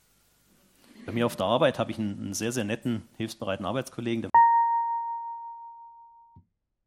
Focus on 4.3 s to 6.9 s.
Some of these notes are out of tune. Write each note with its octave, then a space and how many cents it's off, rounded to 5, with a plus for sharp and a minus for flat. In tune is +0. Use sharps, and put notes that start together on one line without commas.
A#5 -5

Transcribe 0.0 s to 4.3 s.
Bei mir auf der Arbeit habe ich einen, einen, sehr, sehr netten, hilfsbereiten Arbeitskollegen, der